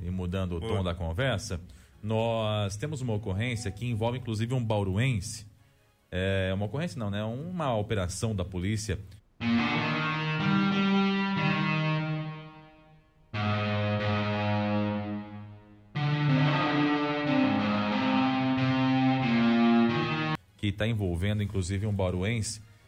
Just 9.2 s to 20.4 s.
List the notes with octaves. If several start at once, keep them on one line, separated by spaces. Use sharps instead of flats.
A#2
D3
D#3
G3
G3
D#3
G#2
G#2
D3
C3
D3
D#3
F3
D3
C3
G#2
G#2
C3
C3
A#2
D#3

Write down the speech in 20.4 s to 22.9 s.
que está envolvendo inclusive um bauruense